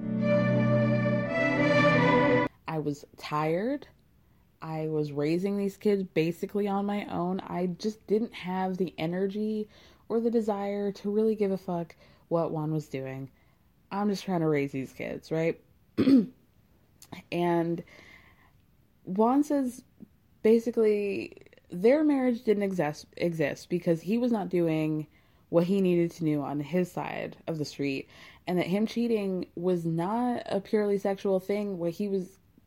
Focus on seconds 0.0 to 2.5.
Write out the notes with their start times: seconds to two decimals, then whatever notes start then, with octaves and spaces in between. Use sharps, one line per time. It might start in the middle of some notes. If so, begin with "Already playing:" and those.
Already playing: B2 F#3 A3 D4
0.20 D5
0.57 D5
1.27 C3 E3 B3 D4 E5
1.64 D5
1.99 B4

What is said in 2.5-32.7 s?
I was tired. I was raising these kids basically on my own. I just didn't have the energy or the desire to really give a fuck what Juan was doing. I'm just trying to raise these kids, right? and Juan says basically their marriage didn't exist exist because he was not doing what he needed to do on his side of the street and that him cheating was not a purely sexual thing what he was